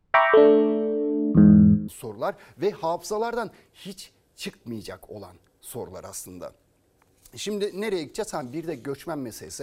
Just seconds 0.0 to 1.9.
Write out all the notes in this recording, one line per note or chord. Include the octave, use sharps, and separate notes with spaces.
E5 G5 A#5 B5 C#6 D6
A3 D4
E2 G#2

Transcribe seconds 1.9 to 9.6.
sorular ve hafızalardan hiç çıkmayacak olan sorular aslında. Şimdi nereye gideceğiz? Ha, bir de göçmen meselesi.